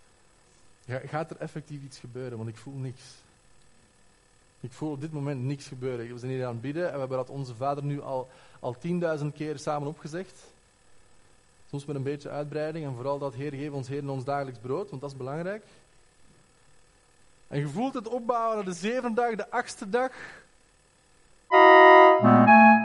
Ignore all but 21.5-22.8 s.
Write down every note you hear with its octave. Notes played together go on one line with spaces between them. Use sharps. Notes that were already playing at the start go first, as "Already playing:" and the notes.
E4 F#4 D#5 F5 A#5 B5
A#2 G#3 A3 B3 C4
A3 G#5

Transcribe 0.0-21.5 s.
gaat er effectief iets gebeuren, want ik voel niks. Ik voel op dit moment niks gebeuren. We zijn hier aan het bidden en we hebben dat onze vader nu al, al 10.000 keer samen opgezegd. Soms met een beetje uitbreiding en vooral dat Heer, geef ons Heer ons dagelijks brood, want dat is belangrijk. En je voelt het opbouwen naar de zevende dag, de achtste dag.